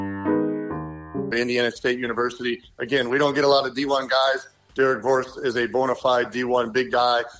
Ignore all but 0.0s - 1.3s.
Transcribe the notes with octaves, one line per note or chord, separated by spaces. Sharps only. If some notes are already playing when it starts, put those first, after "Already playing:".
Already playing: G2
D#3 G#3 B3 D#4
D#2
C#3 G3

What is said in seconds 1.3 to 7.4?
at Indiana State University. Again, we don't get a lot of D1 guys. Derek Vorst is a bona fide D1 big guy.